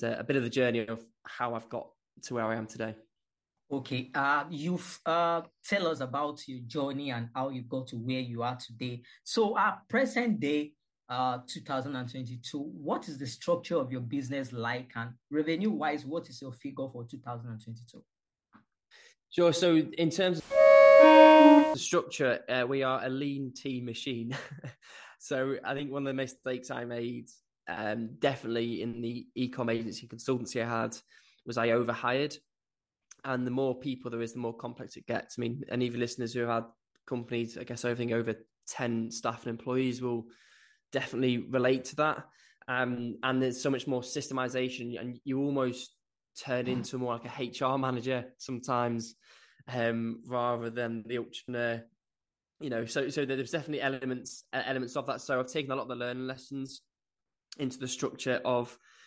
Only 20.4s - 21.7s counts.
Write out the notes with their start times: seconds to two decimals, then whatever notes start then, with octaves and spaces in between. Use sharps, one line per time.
20.55 C#5 D#5
21.01 D#4
21.39 D4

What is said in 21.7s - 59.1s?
of structure, uh, we are a lean team machine. so, I think one of the mistakes I made, um, definitely in the ecom agency consultancy I had, was I overhired. And the more people there is, the more complex it gets. I mean, any of your listeners who have had companies, I guess, everything over 10 staff and employees will definitely relate to that. Um, and there's so much more systemization, and you almost turn into more like a HR manager sometimes, um, rather than the entrepreneur. You know, so so there's definitely elements elements of that. So I've taken a lot of the learning lessons into the structure of